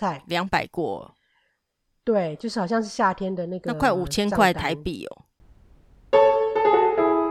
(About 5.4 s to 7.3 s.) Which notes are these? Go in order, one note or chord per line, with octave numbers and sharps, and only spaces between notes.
A4 C#5
A4
G#4
F#4 A4
E4 G#4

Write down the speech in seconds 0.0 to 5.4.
两百过，对，就是好像是夏天的那个，那快五千块台币哦，